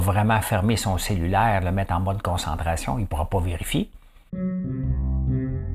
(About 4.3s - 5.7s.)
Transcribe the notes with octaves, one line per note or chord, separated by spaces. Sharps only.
F#3
C3
C2
C3
F1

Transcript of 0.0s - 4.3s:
vraiment fermer son cellulaire, le mettre en mode concentration? Il ne pourra pas vérifier.